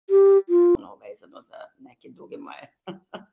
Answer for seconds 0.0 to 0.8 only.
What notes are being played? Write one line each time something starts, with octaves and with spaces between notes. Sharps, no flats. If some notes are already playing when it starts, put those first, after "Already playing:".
G4
F4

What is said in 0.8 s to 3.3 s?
ono vezano za neke druge moje,